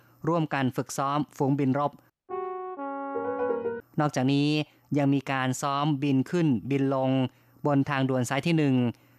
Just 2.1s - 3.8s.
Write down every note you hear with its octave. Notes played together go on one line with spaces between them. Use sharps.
F#4 G4
C#4
A#4
B4
B4
A#4
A#4